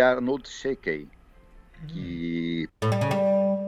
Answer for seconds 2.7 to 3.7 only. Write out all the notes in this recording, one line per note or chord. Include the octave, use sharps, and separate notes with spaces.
A2
G3
C#3
G3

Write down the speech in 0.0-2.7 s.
Arnold Shekey, que